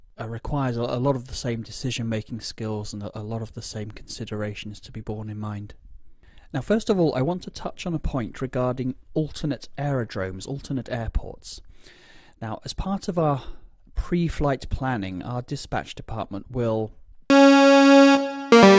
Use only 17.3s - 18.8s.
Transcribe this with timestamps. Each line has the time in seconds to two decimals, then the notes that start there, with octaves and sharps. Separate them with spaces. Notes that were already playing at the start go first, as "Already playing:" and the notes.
Already playing: C#4
18.52 A#3
18.63 G3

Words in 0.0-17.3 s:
uh, requires a, lot of the same decision-making skills and a lot of the same considerations to be borne in mind. Now, first of all, I want to touch on a point regarding alternate aerodromes, alternate airports. Now, as part of our pre flight planning, our dispatch department will,